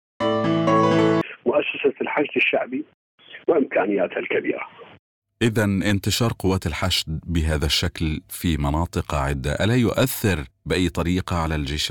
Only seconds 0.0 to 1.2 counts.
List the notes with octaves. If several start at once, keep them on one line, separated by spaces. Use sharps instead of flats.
A2 D5
E3
A2 C#5
B4
E3
A4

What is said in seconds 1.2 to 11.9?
مؤسسة الحشد الشعبي وإمكانياتها الكبيرة. إذا انتشار قوات الحشد بهذا الشكل في مناطق عدة ألا يؤثر بأي طريقة على الجيش